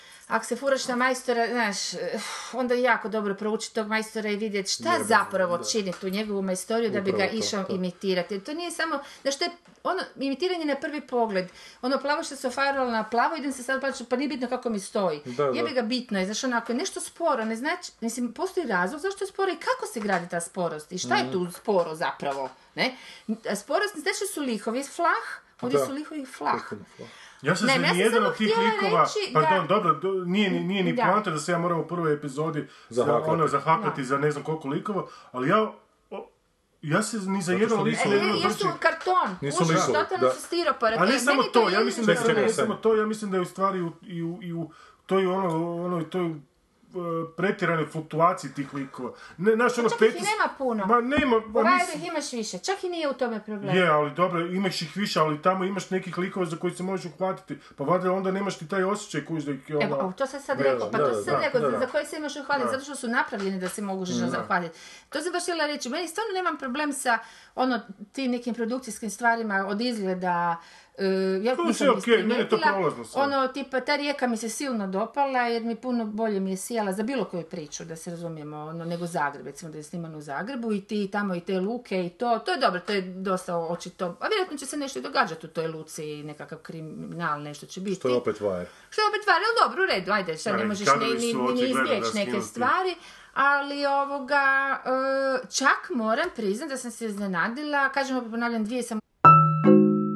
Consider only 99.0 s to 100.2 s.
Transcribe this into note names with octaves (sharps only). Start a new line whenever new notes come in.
D#3 E6
G#3 D#4 F#4 C5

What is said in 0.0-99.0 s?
ako se furaš na majstora, znaš, eh, onda je jako dobro proučiti tog majstora i vidjeti šta zapravo čini tu njegovu majstoriju da bi ga to, išao to. imitirati. Jer to nije samo, znaš, to je ono, imitiranje na prvi pogled. Ono plavo što se ofaralo na plavo, idem se sad plaćati, pa nije bitno kako mi stoji. Da, da. Jebi ga bitno je, znaš, ono, ako je nešto sporo, ne znači, mislim, postoji razlog zašto je sporo i kako se gradi ta sporost i šta Mhm. je tu sporo zapravo, ne? Sporost, znači su lihovi flah, ovdje su lihovi flah. Ja sam Ne, se ja nijedan od tih likova, reći pardon, da- dobro, do- nije, ni- nije ni Da. poanta da se ja moram u prvoj epizodi za, Zahakati. ono, zahakati za ne znam koliko likova, ali ja, ja se ni za jedan što lik ne E, mogu jer su vrći. karton, Nisu kužiš, likovi, totalno da. su stiropora. A ne E, samo to, ja mislim da samo to, ja mislim da je u stvari u, i u, i u toj ono, ono, toj pretjeranoj fluktuaciji tih likova. Ne, znaš, ono, Čak ih nema puno. Ma nema, U ma mislim, ih imaš više, čak i nije u tome problem. je, ali dobro, imaš ih više, ali tamo imaš nekih likova za koji se možeš uhvatiti. Pa valjda onda nemaš ti taj osjećaj kuš da ih je Evo, ono... to sam sad rekao, pa da, to sam rekao, za, koje se imaš uhvatiti, zato što su napravljeni da se mogu zahvatiti. To sam baš htjela reći, meni stvarno nemam problem sa ono, tim nekim produkcijskim stvarima od izgleda, e, ja To je nisam okej, to prolazno sve. Ono, tipa, ta rijeka mi se silno dopala jer mi puno bolje mi je sijala za bilo koju priču, da se razumijemo, ono, nego Zagreb, recimo da je sniman u Zagrebu i ti tamo i te luke i to, to je dobro, to je dosta očito, a vjerojatno će se nešto i događati u toj luci i nekakav kriminal, nešto će biti. To je opet vajer. Što je opet stvar, ali dobro, u redu, ajde, sad ne možeš ni, kadrovi ni, da izbjeći neke stvari, ali ovoga, e, čak moram priznat da sam se iznenadila, kažem, opet ponavljam, dvije sam